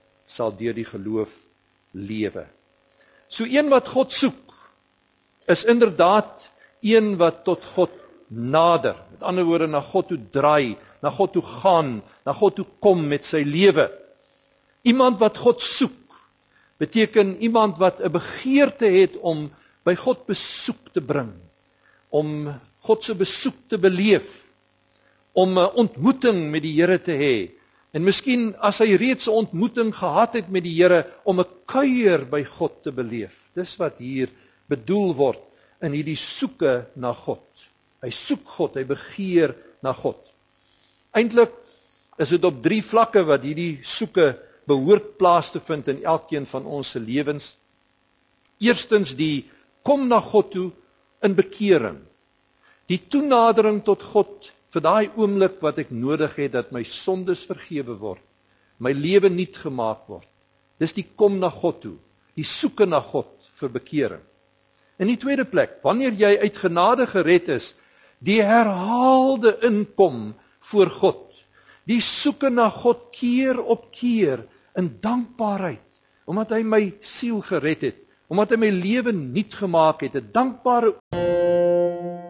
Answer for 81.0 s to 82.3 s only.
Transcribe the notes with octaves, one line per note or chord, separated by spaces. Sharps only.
F3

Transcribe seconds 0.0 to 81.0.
sal deur die geloof lewe. So een wat God soek is inderdaad een wat tot God nader. Met ander woorde na God toe draai, na God toe gaan, na God toe kom met sy lewe. Iemand wat God soek beteken iemand wat 'n begeerte het om by God besoek te bring, om God se besoek te beleef om 'n ontmoeting met die Here te hê. En miskien as hy reeds 'n ontmoeting gehad het met die Here om 'n kuier by God te beleef. Dis wat hier bedoel word in hierdie soeke na God. Hy soek God, hy begeer na God. Eintlik is dit op drie vlakke wat hierdie soeke behoort plaas te vind in elkeen van ons se lewens. Eerstens die kom na God toe in bekering. Die toenadering tot God vir daai oomblik wat ek nodig het dat my sondes vergewe word, my lewe nuut gemaak word. Dis die kom na God toe, die soeke na God vir bekering. In die tweede plek, wanneer jy uit genade gered is, die herhaalde inkom voor God. Die soeke na God keer op keer in dankbaarheid omdat hy my siel gered het, omdat hy my lewe nuut gemaak het, 'n dankbare